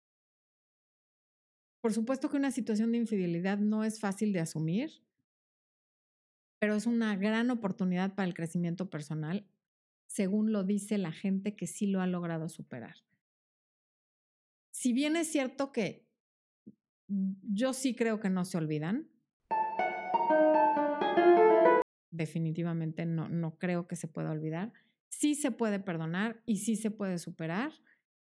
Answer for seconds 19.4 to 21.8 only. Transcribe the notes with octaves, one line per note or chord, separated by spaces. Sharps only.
A5
F#5
A#5
D#4
A5
D4
G#4
F4
A4
E4
B4